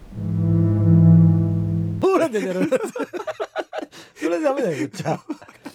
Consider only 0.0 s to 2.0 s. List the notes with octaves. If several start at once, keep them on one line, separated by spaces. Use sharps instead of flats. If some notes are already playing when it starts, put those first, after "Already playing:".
G#2 E3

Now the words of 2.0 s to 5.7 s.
ほら出てる。それダメだよ言っちゃ